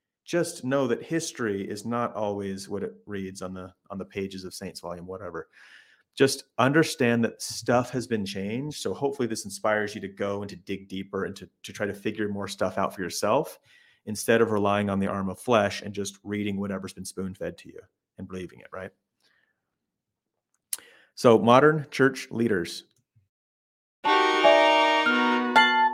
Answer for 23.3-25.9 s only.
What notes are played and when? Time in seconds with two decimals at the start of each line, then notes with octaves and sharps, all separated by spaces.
24.05 D#4 F#4 G4 A#4 A5
24.44 D5 E5 G#5 D6
25.06 B3 F#4 F6
25.56 A5 F6 C7 F#7